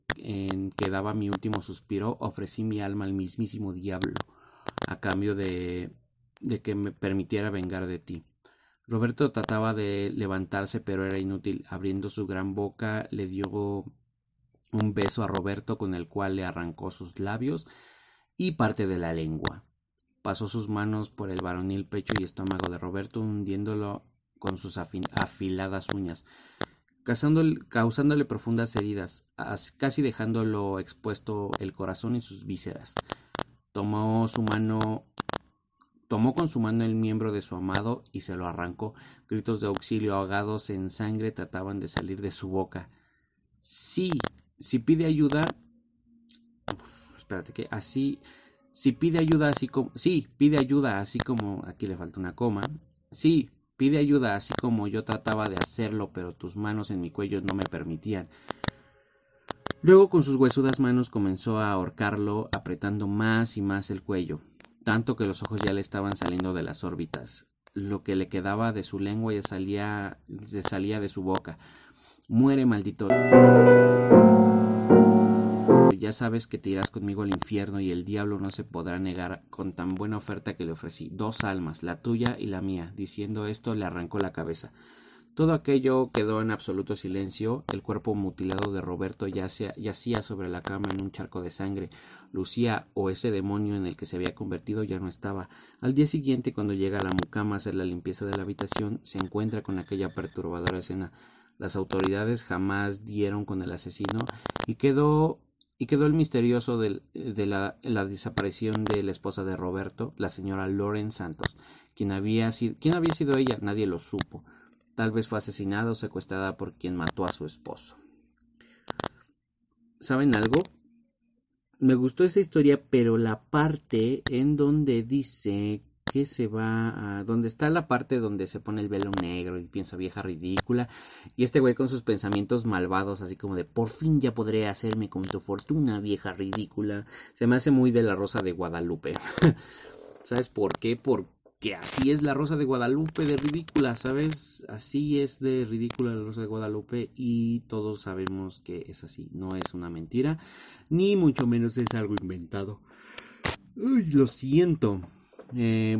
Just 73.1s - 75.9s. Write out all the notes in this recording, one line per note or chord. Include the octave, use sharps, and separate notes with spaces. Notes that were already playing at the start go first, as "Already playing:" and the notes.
Already playing: B2 G3 E5
B2 G3 B3 C5
B4
A#4
B4
A2 F#3 A#3 C5
A2 F#3 A#3 A#4
C3 F3 A3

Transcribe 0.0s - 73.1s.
en que daba mi último suspiro, ofrecí mi alma al mismísimo diablo a cambio de, de que me permitiera vengar de ti. Roberto trataba de levantarse, pero era inútil. Abriendo su gran boca, le dio un beso a Roberto con el cual le arrancó sus labios y parte de la lengua. Pasó sus manos por el varonil pecho y estómago de Roberto, hundiéndolo con sus afiladas uñas, causándole profundas heridas, casi dejándolo expuesto el corazón y sus vísceras. Tomó su mano Tomó con su mano el miembro de su amado y se lo arrancó. Gritos de auxilio ahogados en sangre trataban de salir de su boca. Sí, si pide ayuda. espérate, que así. Si pide ayuda así como. Sí, pide ayuda así como. Aquí le falta una coma. Sí, pide ayuda así como yo trataba de hacerlo, pero tus manos en mi cuello no me permitían. Luego con sus huesudas manos comenzó a ahorcarlo, apretando más y más el cuello tanto que los ojos ya le estaban saliendo de las órbitas. Lo que le quedaba de su lengua ya salía, se salía de su boca. Muere, maldito,